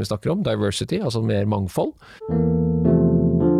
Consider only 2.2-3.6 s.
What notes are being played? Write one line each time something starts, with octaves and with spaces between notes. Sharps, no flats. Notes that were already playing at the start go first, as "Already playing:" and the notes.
Already playing: A4
E2 E3 A#3
E2 C3 F3 A3
D3 F3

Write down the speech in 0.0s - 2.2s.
vi snakker om, diversity, altså mer mangfold.